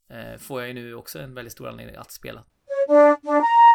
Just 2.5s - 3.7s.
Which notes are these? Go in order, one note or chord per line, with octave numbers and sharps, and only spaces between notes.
C#5
D4
D4
A#5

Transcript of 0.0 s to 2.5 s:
eh, får jag ju nu också en väldigt stor anledning att spela.